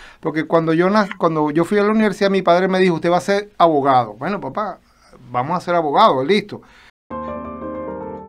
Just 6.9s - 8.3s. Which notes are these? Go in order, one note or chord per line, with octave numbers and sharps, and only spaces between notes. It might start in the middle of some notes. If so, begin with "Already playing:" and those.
D#2 C5 C6
D5 D6
C4
D5 D6
D#3 C5 C6
C5 C6
G3 A#4 A#5
A4 A5